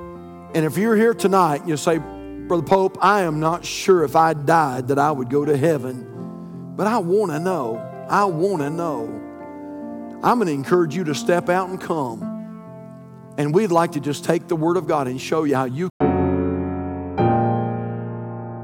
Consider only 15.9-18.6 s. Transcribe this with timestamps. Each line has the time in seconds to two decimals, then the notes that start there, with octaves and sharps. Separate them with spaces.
16.00 F2 C#3 F#3 A3 F#5
17.18 A#2 F3 G#3 G5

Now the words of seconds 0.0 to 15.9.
And if you're here tonight you say, Brother Pope, I am not sure if I died that I would go to heaven, but I want to know. I want to know. I'm going to encourage you to step out and come. And we'd like to just take the Word of God and show you how you